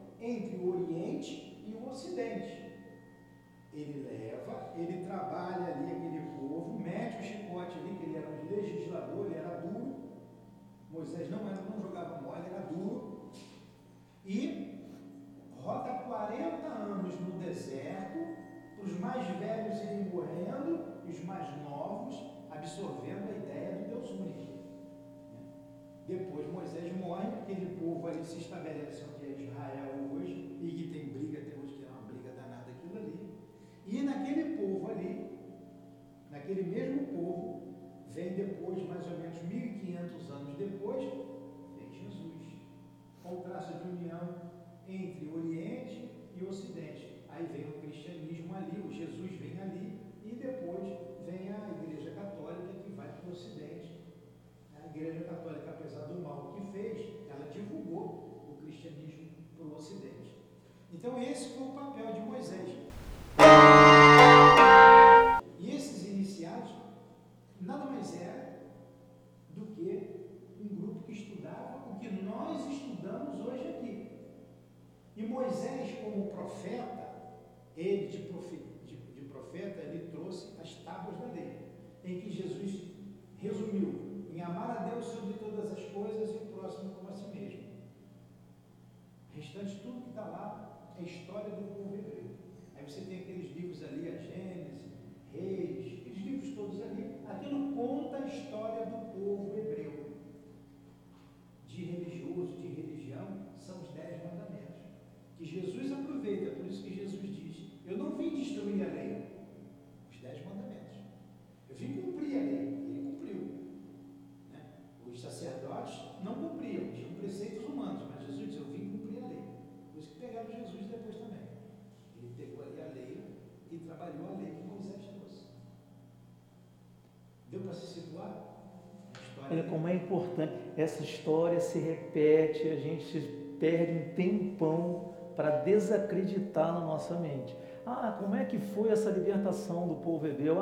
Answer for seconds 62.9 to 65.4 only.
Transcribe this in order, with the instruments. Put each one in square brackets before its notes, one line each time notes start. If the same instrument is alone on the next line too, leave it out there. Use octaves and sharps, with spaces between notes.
[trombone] D3 [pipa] D#3 G3 D#5 [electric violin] A#5 C6
[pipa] B3 G4
[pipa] G3 [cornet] C4 [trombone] A#4